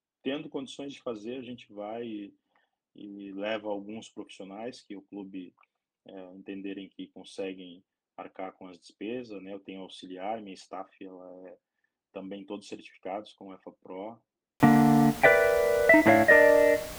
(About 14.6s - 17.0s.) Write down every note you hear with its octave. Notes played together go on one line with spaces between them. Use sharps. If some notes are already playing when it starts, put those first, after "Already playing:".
D3 A#3
A#4 B4 D5 E5 G5
D#4 E5
A2 D4 E4 C#5 D5 F5
D4 A#4 D5 D#5